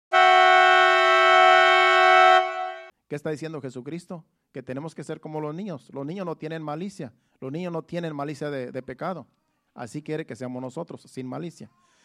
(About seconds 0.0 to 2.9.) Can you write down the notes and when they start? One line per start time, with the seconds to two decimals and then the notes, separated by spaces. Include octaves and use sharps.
0.13 F#4 E5 F#5 G5